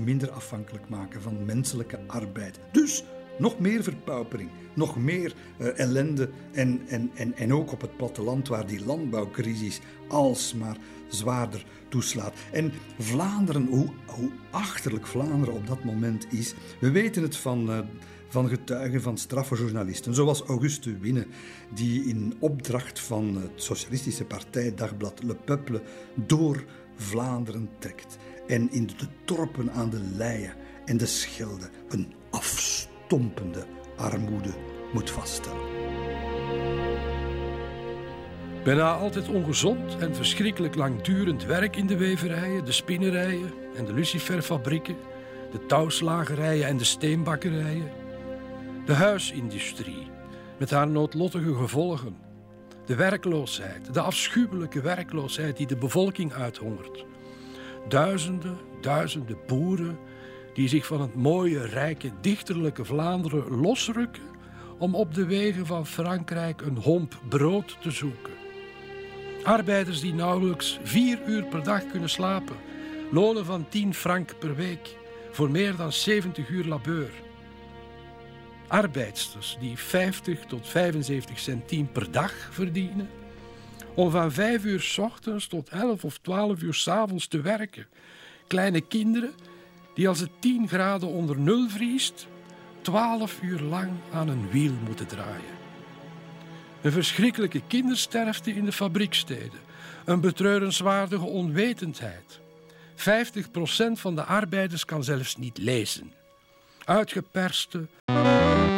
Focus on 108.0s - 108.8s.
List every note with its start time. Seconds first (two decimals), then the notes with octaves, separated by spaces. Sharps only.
108.08 B2
108.14 D4
108.24 B3 C#4
108.39 E2
108.45 D4
108.55 G3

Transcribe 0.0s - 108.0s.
minder afhankelijk maken van menselijke arbeid. Dus nog meer verpaupering, nog meer uh, ellende en, en, en, en ook op het platteland waar die landbouwcrisis alsmaar zwaarder toeslaat. En Vlaanderen, hoe, hoe achterlijk Vlaanderen op dat moment is, we weten het van, uh, van getuigen van straffejournalisten, zoals Auguste Winne, die in opdracht van het Socialistische Partij Dagblad Le Peuple door Vlaanderen trekt en in de dorpen aan de Leie en de Schelde een afstand stompende armoede moet vaststellen. Bijna altijd ongezond en verschrikkelijk langdurend werk in de weverijen, de spinnerijen en de luciferfabrieken, de touwslagerijen en de steenbakkerijen. De huisindustrie met haar noodlottige gevolgen. De werkloosheid, de afschuwelijke werkloosheid die de bevolking uithongert. Duizenden, duizenden boeren die zich van het mooie, rijke, dichterlijke Vlaanderen losrukken om op de wegen van Frankrijk een homp brood te zoeken. Arbeiders die nauwelijks vier uur per dag kunnen slapen, lonen van 10 frank per week voor meer dan 70 uur labeur. Arbeidsters die 50 tot 75 centiem per dag verdienen, om van 5 uur s ochtends tot 11 of 12 uur s avonds te werken. Kleine kinderen die als het 10 graden onder nul vriest, 12 uur lang aan een wiel moeten draaien. Een verschrikkelijke kindersterfte in de fabrieksteden, een betreurenswaardige onwetendheid. 50% van de arbeiders kan zelfs niet lezen. Uitgeperste,